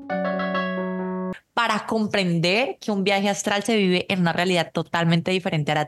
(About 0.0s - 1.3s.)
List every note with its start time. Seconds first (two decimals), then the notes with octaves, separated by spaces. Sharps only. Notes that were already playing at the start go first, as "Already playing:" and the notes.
Already playing: C#4
0.10 F#3 D5 F#5
0.25 C#5 E5
0.33 F#3
0.39 C#5 E5
0.54 F#3 C#5 E5
0.77 F#3
0.99 F#3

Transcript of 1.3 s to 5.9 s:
para comprender que un viaje astral se vive en una realidad totalmente diferente a la